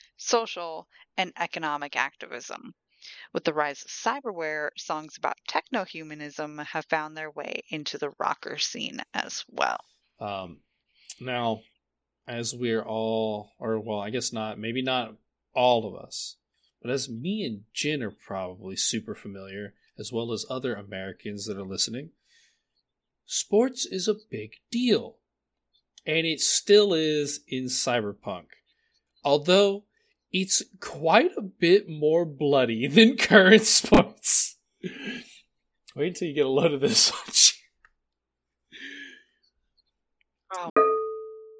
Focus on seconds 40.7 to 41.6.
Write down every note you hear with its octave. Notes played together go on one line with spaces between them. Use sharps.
A4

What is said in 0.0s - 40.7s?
social, and economic activism. With the rise of cyberware, songs about techno humanism have found their way into the rocker scene as well. Um, now, as we're all, or well, I guess not, maybe not all of us, but as me and Jenn are probably super familiar, as well as other Americans that are listening, sports is a big deal. And it still is in Cyberpunk. Although it's quite a bit more bloody than current sports. Wait until you get a load of this. Oh